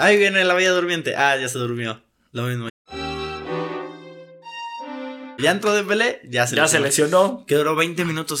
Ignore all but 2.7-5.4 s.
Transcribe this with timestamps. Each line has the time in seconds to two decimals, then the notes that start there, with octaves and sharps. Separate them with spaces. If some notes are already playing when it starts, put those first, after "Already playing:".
2.91 D#2 C#4 G4 E6
3.44 E3 D4 D#4 F#4 G4 B4
3.81 C5
4.47 A#5
4.80 C4 D4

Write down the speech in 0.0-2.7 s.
Ahí viene la bella durmiente. Ah, ya se durmió. Lo mismo.